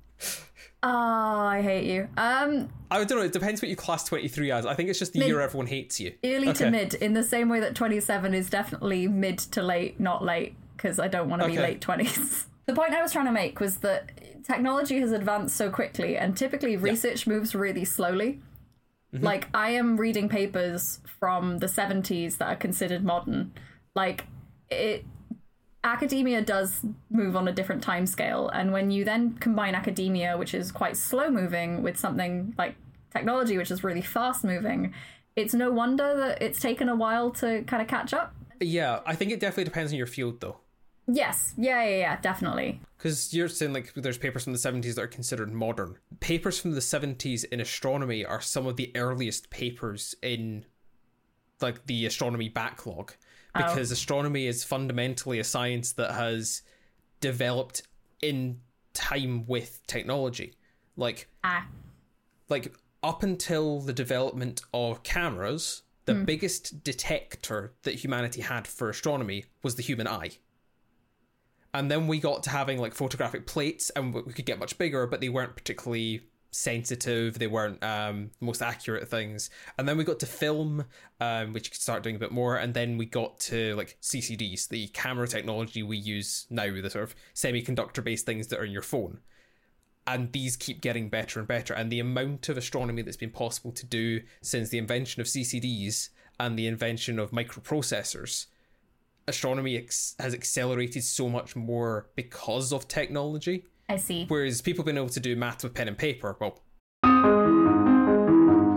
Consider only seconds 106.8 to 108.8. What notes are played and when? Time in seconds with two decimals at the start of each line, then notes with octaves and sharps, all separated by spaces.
107.03 C4 D#6
107.24 G#3
107.45 E3
107.65 G#2
107.86 C4
108.07 G#3
108.27 E3
108.48 G#2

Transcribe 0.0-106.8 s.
Oh, I hate you. Um, I don't know. It depends what you class 23 as. I think it's just the Mid- year everyone hates you. early to mid, in the same way that 27 is definitely mid to late, not late, because I don't want to be late 20s. The point I was trying to make was that technology has advanced so quickly, and typically research moves really slowly. Mm-hmm. Like, I am reading papers from the 70s that are considered modern. Like, it. Academia does move on a different time scale, and when you then combine academia, which is quite slow moving, with something like technology, which is really fast moving, it's no wonder that it's taken a while to kind of catch up. Yeah, I think it definitely depends on your field, though. Yes, yeah, yeah, yeah, definitely. Because you're saying, like, there's papers from the 70s that are considered modern. Papers from the 70s in astronomy are some of the earliest papers in, like, the astronomy backlog. Because astronomy is fundamentally a science that has developed in time with technology. Like, Ah, like up until the development of cameras, the biggest detector that humanity had for astronomy was the human eye. And then we got to having like photographic plates, and we could get much bigger, but they weren't particularly sensitive. They weren't um, the most accurate things. And then we got to film, um, which you could start doing a bit more. And then we got to like CCDs, the camera technology we use now, the sort of semiconductor based things that are in your phone and these keep getting better and better. And the amount of astronomy that's been possible to do since the invention of CCDs and the invention of microprocessors, astronomy ex- has accelerated so much more because of technology. I see. Whereas people have been able to do math with pen and paper, well,